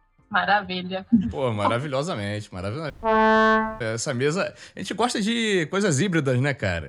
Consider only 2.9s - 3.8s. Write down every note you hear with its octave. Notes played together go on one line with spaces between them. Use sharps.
A3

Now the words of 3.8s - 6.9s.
Essa mesa, a gente gosta de coisas híbridas, né, cara?